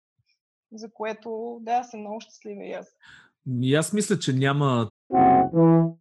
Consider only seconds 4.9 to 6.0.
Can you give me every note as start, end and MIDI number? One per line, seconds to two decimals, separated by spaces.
5.13 5.42 30
5.13 5.42 36
5.13 5.42 60
5.13 5.42 64
5.13 5.42 66
5.13 5.42 78
5.54 5.81 52